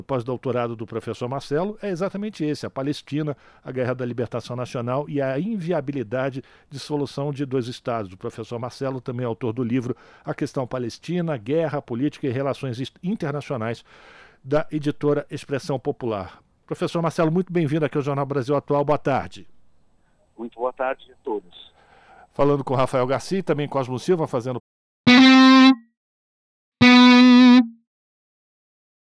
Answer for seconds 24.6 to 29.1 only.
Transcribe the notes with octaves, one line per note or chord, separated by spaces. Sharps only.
B3
C4
B3